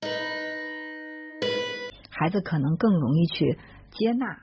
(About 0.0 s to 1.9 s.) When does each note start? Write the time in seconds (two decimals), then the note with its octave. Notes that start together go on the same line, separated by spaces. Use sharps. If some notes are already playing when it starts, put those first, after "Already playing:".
0.02 D#4 B4
1.42 B4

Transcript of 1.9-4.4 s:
孩子可能更容易去接纳